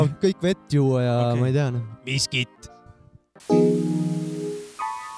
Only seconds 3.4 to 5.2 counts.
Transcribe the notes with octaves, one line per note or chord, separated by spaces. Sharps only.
D#3 F3 B3 D#4 G#4
A5 B5 C#6 D#6